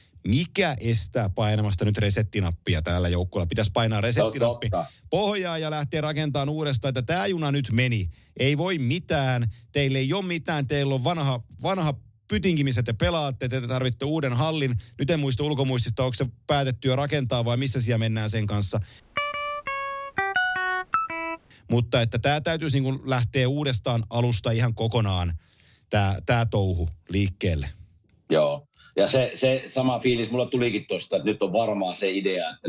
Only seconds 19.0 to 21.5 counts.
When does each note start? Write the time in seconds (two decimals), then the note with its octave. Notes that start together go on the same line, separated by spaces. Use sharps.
19.17 D5
19.34 D5
19.67 C#5
20.18 G4
20.36 F#5
20.56 F#4
20.94 E6
21.10 E4